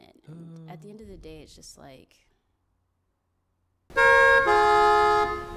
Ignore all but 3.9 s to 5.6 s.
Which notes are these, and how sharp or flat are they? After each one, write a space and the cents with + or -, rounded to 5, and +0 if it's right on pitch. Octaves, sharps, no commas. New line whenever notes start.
A#4 +10 C#5 -40
F4 +0 G#4 +20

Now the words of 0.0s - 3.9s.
it and at the end of the day it's just like